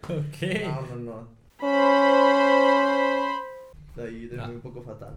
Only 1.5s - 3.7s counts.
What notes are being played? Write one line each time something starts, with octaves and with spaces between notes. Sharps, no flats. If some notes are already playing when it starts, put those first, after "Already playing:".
C#4 C5 B5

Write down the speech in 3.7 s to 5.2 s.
De ahí de Ah. un poco fatal.